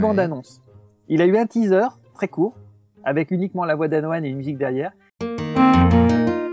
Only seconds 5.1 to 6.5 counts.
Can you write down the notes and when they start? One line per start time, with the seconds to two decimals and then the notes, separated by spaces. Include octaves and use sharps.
5.21 A#3
5.38 D#3
5.56 A#3 C4
5.73 F2
5.91 A#2 A#3
6.09 D#4
6.27 F4